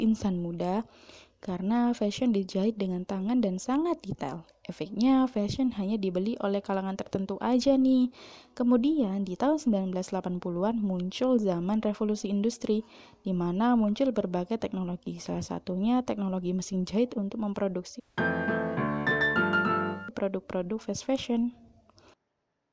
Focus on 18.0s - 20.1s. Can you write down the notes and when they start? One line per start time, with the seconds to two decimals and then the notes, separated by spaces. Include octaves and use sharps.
18.18 F2 E3 A3 G6
18.48 F2 E3 A3
18.77 D2 D3 A3
19.07 D2 D3 A3 A6
19.21 A6
19.36 G2 F3 A3 F6
19.53 F6
19.65 G2 F3 A3 E6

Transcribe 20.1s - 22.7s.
produk-produk fast fashion.